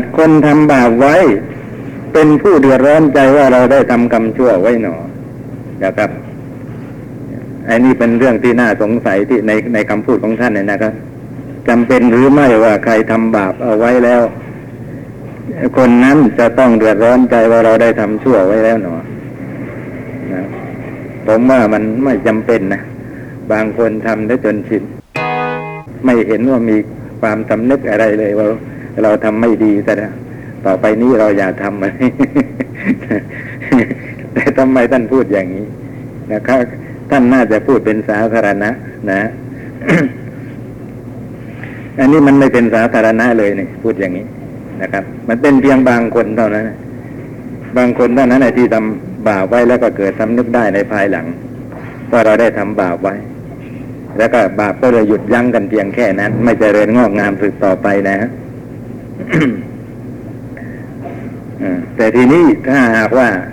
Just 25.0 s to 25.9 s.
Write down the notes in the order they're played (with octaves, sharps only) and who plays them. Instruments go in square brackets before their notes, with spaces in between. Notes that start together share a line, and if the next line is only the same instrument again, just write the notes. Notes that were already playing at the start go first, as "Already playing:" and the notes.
[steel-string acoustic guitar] D#3 [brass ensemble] B3 [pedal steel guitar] G#4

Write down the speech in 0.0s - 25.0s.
คนทำบาปไว้เป็นผู้เดือดร้อนใจว่าเราได้ทำกรรมชั่วไว้หนอนะครับอ้นี่เป็นเรื่องที่น่าสงสัยที่ในในคำพูดของท่านเนี่ยนะครับจำเป็นหรือไม่ว่าใครทำบาปเอาไว้แล้วคนนั้นจะต้องเดือดร้อนใจว่าเราได้ทำชั่วไว้แล้วหนอนะผมว่ามันไม่จำเป็นนะบางคนทำได้จนชิน